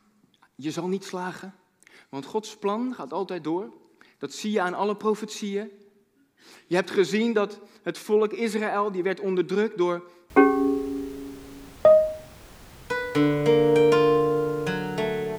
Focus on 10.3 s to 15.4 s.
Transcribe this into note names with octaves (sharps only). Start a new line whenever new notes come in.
C#4 G4 G#4
D#5
B4
D3
A#3
G5
F4
F#3
A3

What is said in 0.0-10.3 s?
je zal niet slagen. Want Gods plan gaat altijd door. Dat zie je aan alle profetieën. Je hebt gezien dat het volk Israël, die werd onderdrukt door,